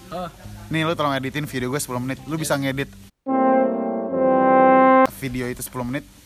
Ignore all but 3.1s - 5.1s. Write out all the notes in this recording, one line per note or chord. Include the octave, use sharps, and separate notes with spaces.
A2 G3 A#3 C4
F2 E3 G3 C4